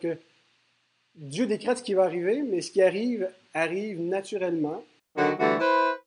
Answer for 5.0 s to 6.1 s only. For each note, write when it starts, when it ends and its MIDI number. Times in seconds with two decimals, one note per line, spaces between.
5.17 5.30 50
5.17 5.30 51
5.17 5.30 54
5.17 5.30 66
5.39 5.54 50
5.39 5.54 52
5.39 5.54 55
5.39 5.54 57
5.39 5.54 66
5.60 5.90 64
5.60 5.90 71
5.60 5.90 72